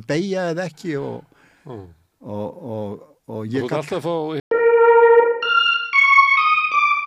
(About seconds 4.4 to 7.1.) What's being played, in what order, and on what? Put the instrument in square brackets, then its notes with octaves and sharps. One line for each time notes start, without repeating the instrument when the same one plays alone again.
[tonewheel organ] A#4
F6
C#6
D#6
D6